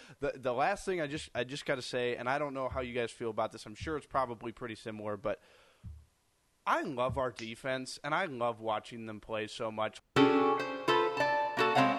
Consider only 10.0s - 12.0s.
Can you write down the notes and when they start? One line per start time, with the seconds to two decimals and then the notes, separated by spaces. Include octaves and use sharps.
10.16 C#4 D4 F#4 G#4 A4 G5
10.60 C5
10.88 F4 A4 B4 C5
11.17 D5 A5
11.57 A#3 F#4 A4
11.75 G#3 C4 D#4 C#5 F5 F#5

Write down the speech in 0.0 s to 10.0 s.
the the last thing I just I just got to say, and I don't know how you guys feel about this. I'm sure it's probably pretty similar, but I love our defense, and I love watching them play so much.